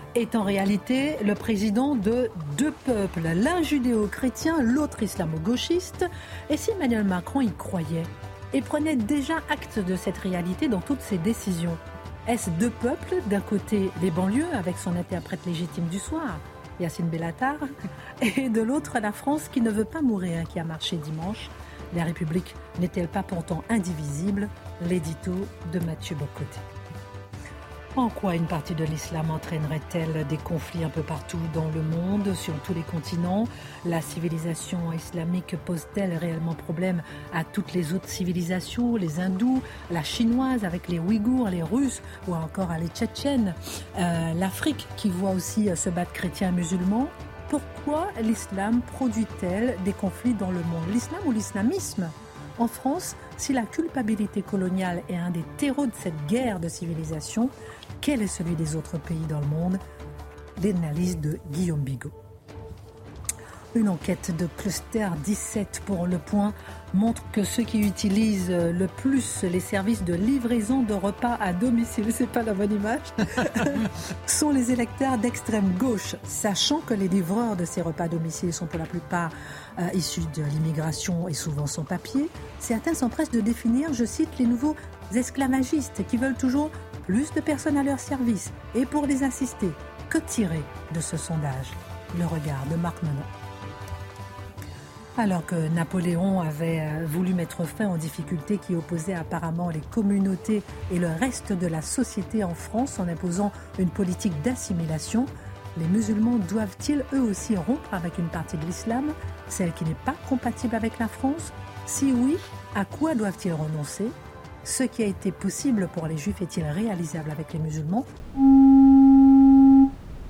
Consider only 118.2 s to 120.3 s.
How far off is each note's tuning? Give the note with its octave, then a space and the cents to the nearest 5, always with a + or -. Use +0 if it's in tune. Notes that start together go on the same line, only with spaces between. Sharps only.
C#4 -45